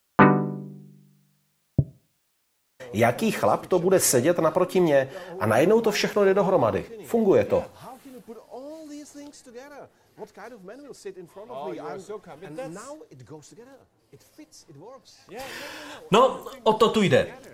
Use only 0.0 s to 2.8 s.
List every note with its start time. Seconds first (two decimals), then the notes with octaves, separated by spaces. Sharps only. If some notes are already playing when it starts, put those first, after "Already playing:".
0.19 D3 G3 B3 D4 D#4 F#4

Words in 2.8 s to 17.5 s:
Jaký chlap to bude sedět naproti mě? A najednou to všechno jde dohromady. Funguje to what kind of man will sit in front of oh, me? I'm, so and now it goes together. It fits, it works. No, o to tu jde.